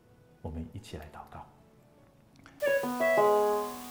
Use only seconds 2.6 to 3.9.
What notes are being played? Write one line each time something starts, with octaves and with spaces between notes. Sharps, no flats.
D5
B4 C#5
B3
C#5 E5
G#3